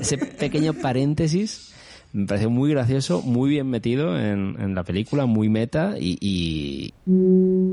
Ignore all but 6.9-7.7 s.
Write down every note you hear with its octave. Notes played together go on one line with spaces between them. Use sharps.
F#3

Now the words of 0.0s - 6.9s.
Ese pequeño paréntesis me pareció muy gracioso, muy bien metido en, en la película, muy meta y, y,